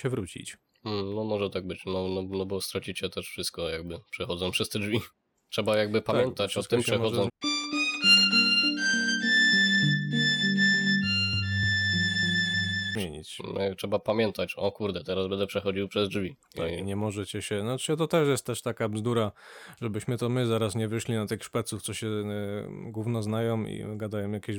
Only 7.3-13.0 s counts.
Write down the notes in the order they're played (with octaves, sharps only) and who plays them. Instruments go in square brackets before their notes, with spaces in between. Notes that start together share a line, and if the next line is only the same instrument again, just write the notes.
[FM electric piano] D4 [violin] D6
[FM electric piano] D4 [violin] D#6
[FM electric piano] G3 [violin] F6
[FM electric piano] A#3 [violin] F6
[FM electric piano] D4
[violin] G6
[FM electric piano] A#3
[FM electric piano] A#3 [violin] A6
[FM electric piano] G3
D3
[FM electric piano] A#3 [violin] A6
[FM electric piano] G3
[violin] A6
[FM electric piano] G3
[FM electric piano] G2 [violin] F6
[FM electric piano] G2
[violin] A6
[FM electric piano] G2
F3
F3
G2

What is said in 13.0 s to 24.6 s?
zmienić. No, Trzeba pamiętać, o kurde, teraz będę przechodził przez drzwi. Tak, I- nie możecie się. Znaczy, to też jest też taka bzdura, żebyśmy to my zaraz nie wyszli na tych szpeców, co się e, gówno znają i gadają jakieś